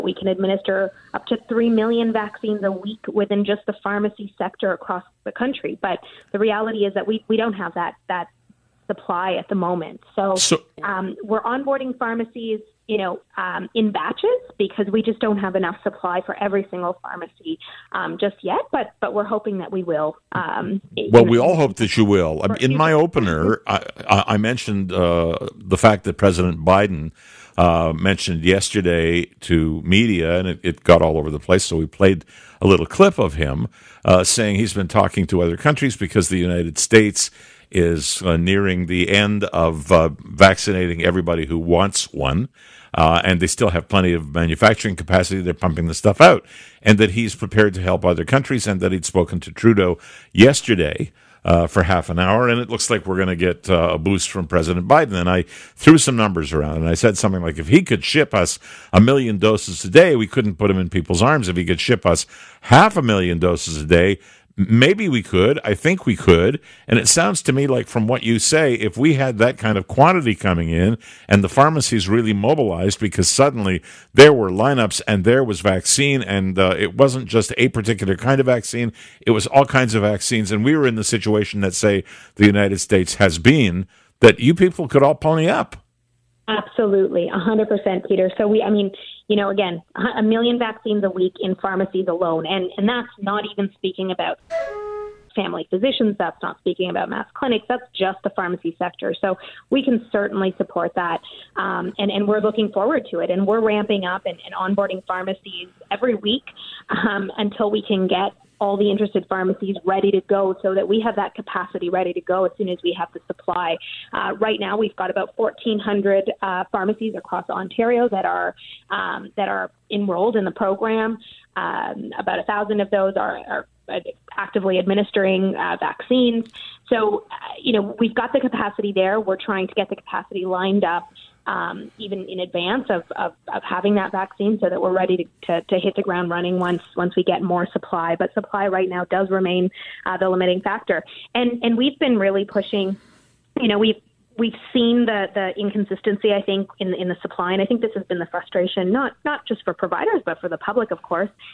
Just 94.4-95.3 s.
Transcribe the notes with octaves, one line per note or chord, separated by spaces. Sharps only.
E5
C#5
G#4